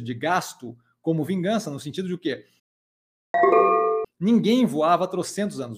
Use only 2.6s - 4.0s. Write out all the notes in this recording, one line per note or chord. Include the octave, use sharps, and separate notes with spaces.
F5
G4
A4